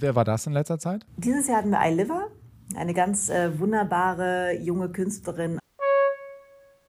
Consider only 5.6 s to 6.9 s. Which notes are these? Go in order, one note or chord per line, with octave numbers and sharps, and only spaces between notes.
C#5